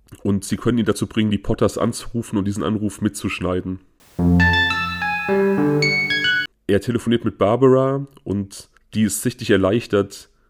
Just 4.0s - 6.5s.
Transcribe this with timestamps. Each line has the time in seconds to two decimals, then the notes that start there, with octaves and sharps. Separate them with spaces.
4.19 F2
4.40 A5
4.53 A6
4.70 E6
5.02 G#5
5.29 G3
5.58 D3
5.82 C#7
6.10 G#6
6.24 F#6